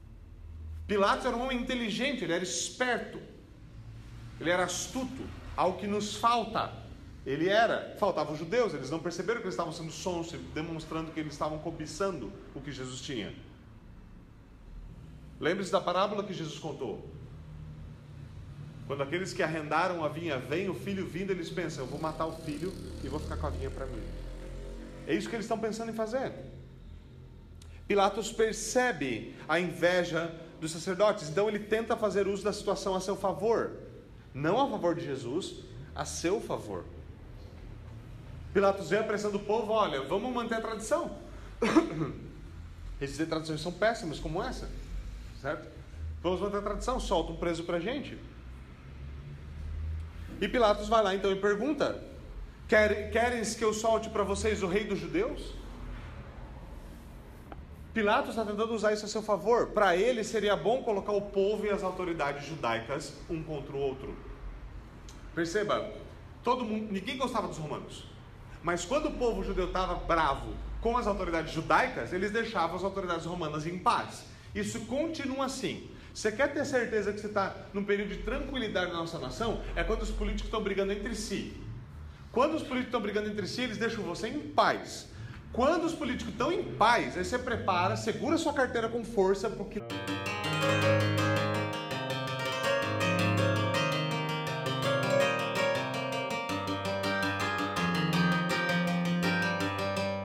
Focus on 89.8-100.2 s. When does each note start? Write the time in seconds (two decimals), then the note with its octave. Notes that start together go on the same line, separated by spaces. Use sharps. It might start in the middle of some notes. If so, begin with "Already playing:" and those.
Already playing: A#2
89.90 G2
90.07 G2
90.26 G#3
90.44 D#3 F5
90.53 D#5
90.61 G#2 C#5
90.69 C5 D#5
90.81 G#2 A#4 C#5
91.00 D#3
91.17 G#2 G#4 C5
91.36 G#2
91.54 A#3
91.73 A#3
91.91 C3
92.10 C3
92.27 C3
92.39 A#4
92.45 C3
92.52 C5
92.63 A#3 A#4 C#5
92.82 G#2
93.00 F3 C5 D#5
93.19 G#2
93.37 C3 C#5 F5
93.56 A#3
93.74 D#3 C5 D#5
93.92 D#3
94.11 A#3
94.29 A#3
94.47 C3
94.66 C3
94.82 A#2 C#5 F5
95.03 G3
95.10 C#5
95.20 A#3 C5 D#5
95.39 A#3
95.55 G3 A#4 C#5
95.75 C3
95.94 A#3
96.12 A#3
96.30 A#3
96.49 G2
96.67 G2
96.85 G3
97.03 G2 G4 A#4
97.22 G2
97.40 G2 F4 G#4
97.58 G2
97.76 F2 F4 G#4
97.94 D#3
98.13 F2 D#4 G4
98.32 F2
98.49 F3 G4 A#4
98.69 F3
98.87 F3
99.05 F3
99.23 G2 G4 A#4
99.42 G3
99.60 G2
99.78 G3
99.96 G3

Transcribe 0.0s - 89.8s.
Pilatos era um homem inteligente, ele era esperto, ele era astuto, ao que nos falta. Ele era, faltavam os judeus, eles não perceberam que eles estavam sendo sonsos, demonstrando que eles estavam cobiçando o que Jesus tinha. Lembre-se da parábola que Jesus contou. Quando aqueles que arrendaram a vinha vêm, o filho vindo, eles pensam: eu vou matar o filho e vou ficar com a vinha para mim. É isso que eles estão pensando em fazer. Pilatos percebe a inveja dos sacerdotes, então ele tenta fazer uso da situação a seu favor, não a favor de Jesus, a seu favor. Pilatos vê a pressão do povo, olha, vamos manter a tradição. Essas tradições são péssimas, como essa, certo? Vamos manter a tradição, solta um preso para gente. E Pilatos vai lá então e pergunta: Querem que eu solte para vocês o rei dos judeus? Pilatos está tentando usar isso a seu favor. Para ele seria bom colocar o povo e as autoridades judaicas um contra o outro. Perceba, todo mundo, ninguém gostava dos romanos. Mas quando o povo judeu estava bravo com as autoridades judaicas, eles deixavam as autoridades romanas em paz. Isso continua assim. Você quer ter certeza que você está num período de tranquilidade na nossa nação? É quando os políticos estão brigando entre si. Quando os políticos estão brigando entre si, eles deixam você em paz. Quando os políticos estão em paz, aí você prepara, segura sua carteira com força, porque